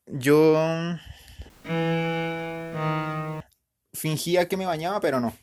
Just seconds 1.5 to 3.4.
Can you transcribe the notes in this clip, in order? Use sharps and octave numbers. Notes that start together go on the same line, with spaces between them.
E3
D#3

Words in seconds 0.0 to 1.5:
yo